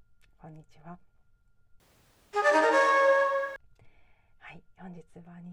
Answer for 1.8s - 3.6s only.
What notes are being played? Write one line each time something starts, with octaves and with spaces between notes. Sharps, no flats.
G#4
D5
D#4
A#4
C#5